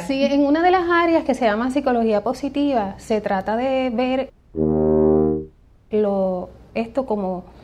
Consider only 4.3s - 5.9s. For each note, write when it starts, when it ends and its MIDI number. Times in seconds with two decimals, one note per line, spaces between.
4.56 5.39 39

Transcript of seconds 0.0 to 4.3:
Sí, en una de las áreas que se llama psicología positiva, se trata de ver